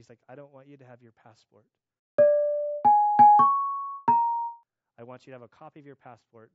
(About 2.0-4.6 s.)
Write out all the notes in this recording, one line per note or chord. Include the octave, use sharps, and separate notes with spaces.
D5
G#5
G#5
C#6
A#5